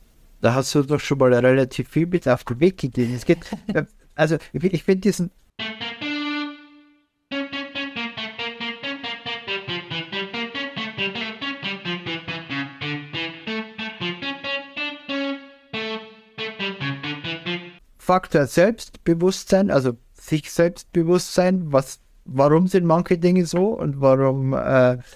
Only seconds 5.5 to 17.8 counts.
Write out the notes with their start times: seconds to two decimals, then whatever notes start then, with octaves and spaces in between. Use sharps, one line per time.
5.60 A3
5.81 A#3
6.02 D4
7.32 C#4
7.53 C#4
7.75 C#4
7.96 A#3
8.17 A3
8.39 A#3
8.61 A#3
8.83 C#4
9.04 A#3
9.26 A#3
9.48 G3
9.69 F3
9.91 E3
10.13 G3
10.34 A#3
10.55 C#4
10.77 A3
10.98 G3
11.15 A#3
11.21 A3
11.42 C#4
11.64 G3
11.85 F3
12.06 E3
12.28 E3
12.50 C#3
12.82 D3
13.14 E3
13.48 A3
13.79 A3
14.01 F3
14.22 C#4
14.44 C#4
14.77 D4
15.09 C#4
15.74 A3
16.39 A3
16.60 G3
16.81 C#3
17.04 D3
17.25 E3
17.47 F3